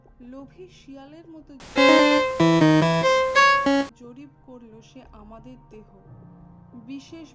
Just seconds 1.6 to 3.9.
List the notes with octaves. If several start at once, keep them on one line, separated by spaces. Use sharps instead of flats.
C#4 C5
D#4
D4
E3 E4
D#3 D#4
E3 E4
C5
C#5
C#4